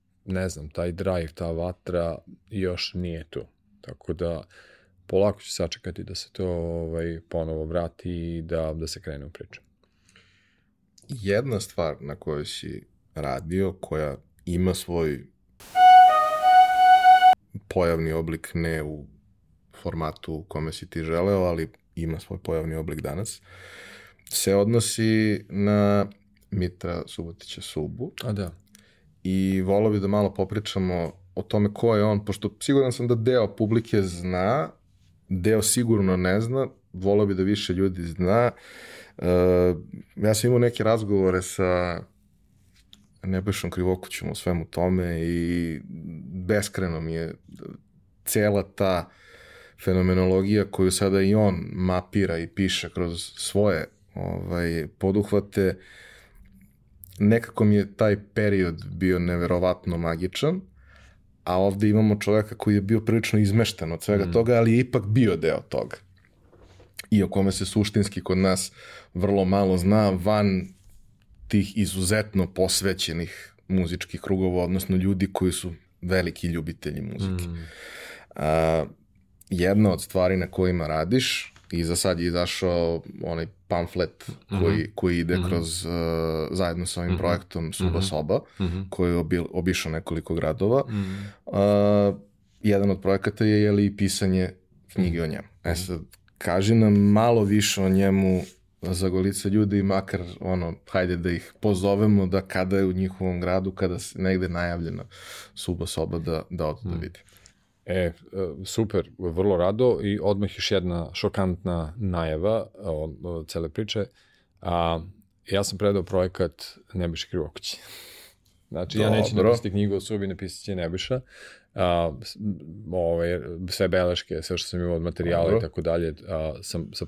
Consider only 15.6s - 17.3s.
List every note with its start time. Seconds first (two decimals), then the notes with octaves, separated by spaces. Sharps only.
15.76 F#5
16.09 D#5
16.42 F#5
16.75 F#5